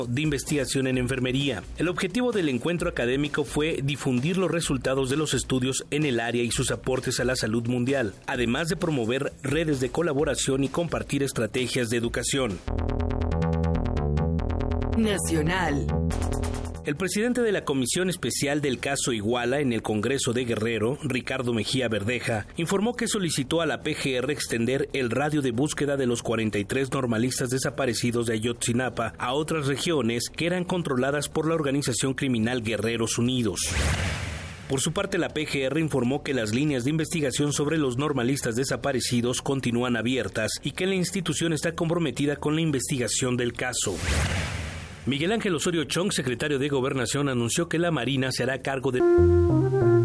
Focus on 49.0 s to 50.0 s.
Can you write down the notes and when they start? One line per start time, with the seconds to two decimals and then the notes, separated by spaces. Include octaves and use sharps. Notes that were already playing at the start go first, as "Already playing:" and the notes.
Already playing: F4
49.18 F2
49.50 C3 D#4
49.61 G4
49.71 G4
49.81 A#2 F4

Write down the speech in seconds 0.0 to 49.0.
de Investigación en Enfermería. El objetivo del encuentro académico fue difundir los resultados de los estudios en el área y sus aportes a la salud mundial, además de promover redes de colaboración y compartir estrategias de educación. Nacional. El presidente de la Comisión Especial del caso Iguala en el Congreso de Guerrero, Ricardo Mejía Verdeja, informó que solicitó a la PGR extender el radio de búsqueda de los 43 normalistas desaparecidos de Ayotzinapa a otras regiones que eran controladas por la organización criminal Guerreros Unidos. Por su parte, la PGR informó que las líneas de investigación sobre los normalistas desaparecidos continúan abiertas y que la institución está comprometida con la investigación del caso. Miguel Ángel Osorio Chong, secretario de Gobernación, anunció que la Marina se hará cargo de